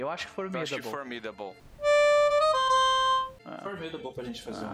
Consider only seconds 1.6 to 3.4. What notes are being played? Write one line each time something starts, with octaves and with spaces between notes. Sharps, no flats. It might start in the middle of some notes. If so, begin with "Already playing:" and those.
D5
D5
D#5
C5
C5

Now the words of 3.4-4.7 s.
Ah, Formidable pra gente fazer Ah.